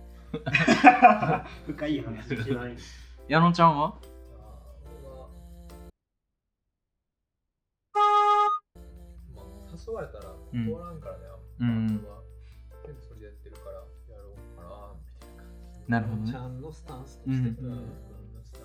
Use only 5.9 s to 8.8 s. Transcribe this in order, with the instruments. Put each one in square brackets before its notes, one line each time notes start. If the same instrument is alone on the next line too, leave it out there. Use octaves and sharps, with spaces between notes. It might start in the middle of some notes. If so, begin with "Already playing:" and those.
[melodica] G#4 [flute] D#6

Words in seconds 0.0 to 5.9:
ね。深い話知らない。矢野ちゃんは？あー俺は